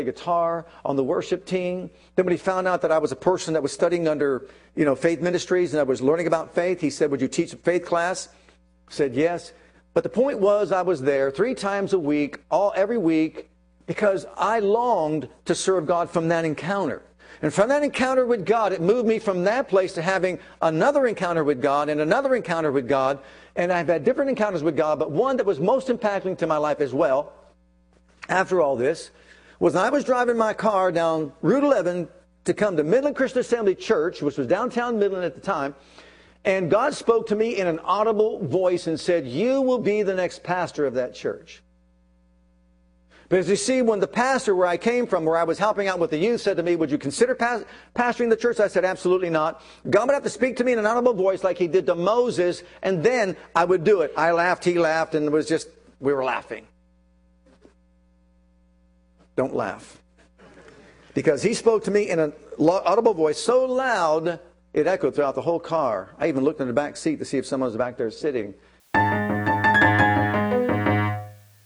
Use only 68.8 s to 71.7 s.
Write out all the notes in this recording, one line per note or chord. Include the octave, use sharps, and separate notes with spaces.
G#2 A5 A6
G#3
G#2
G#2 A5 A6
G#3 A5 A6
G#6
G#2 A5 A6
G#2 G#5 G#6
G#2
G#3
B3
G#2
G#2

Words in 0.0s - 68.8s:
guitar on the worship team. Then when he found out that I was a person that was studying under, you know, faith ministries and I was learning about faith, he said, would you teach a faith class? I said, yes. But the point was I was there three times a week, all, every week, because I longed to serve God from that encounter. And from that encounter with God, it moved me from that place to having another encounter with God and another encounter with God. And I've had different encounters with God, but one that was most impacting to my life as well, after all this, was I was driving my car down Route 11 to come to Midland Christian Assembly Church, which was downtown Midland at the time. And God spoke to me in an audible voice and said, You will be the next pastor of that church. Because you see, when the pastor where I came from, where I was helping out with the youth, said to me, Would you consider pas- pastoring the church? I said, Absolutely not. God would have to speak to me in an audible voice like he did to Moses, and then I would do it. I laughed, he laughed, and it was just, we were laughing. Don't laugh. Because he spoke to me in an audible voice so loud, it echoed throughout the whole car. I even looked in the back seat to see if someone was back there sitting